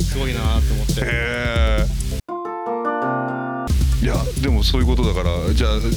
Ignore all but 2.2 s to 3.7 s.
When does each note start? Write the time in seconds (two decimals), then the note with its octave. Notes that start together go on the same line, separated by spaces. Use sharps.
2.28 F4
2.45 A4
2.66 A#3
2.85 D4
3.02 C3
3.28 F5